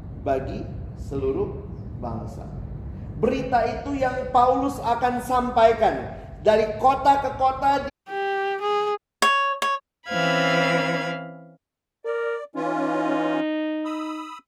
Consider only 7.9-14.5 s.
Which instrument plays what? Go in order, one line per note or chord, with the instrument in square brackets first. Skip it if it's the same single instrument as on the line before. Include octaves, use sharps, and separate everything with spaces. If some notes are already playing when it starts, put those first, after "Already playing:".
[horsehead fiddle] G4
G#4
[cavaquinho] C#5
C#5
[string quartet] E3 C4 C#4 F5 B5 G#6
[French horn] A#4 [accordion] D5
[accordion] E3 C#4 F4 [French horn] D#4
[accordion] B5 D#6 E6